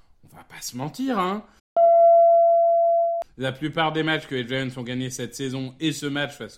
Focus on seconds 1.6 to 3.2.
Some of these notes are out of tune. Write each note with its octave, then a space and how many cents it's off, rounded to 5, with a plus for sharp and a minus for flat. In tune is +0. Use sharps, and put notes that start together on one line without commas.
E5 +45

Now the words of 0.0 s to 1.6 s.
on va pas se mentir, hein.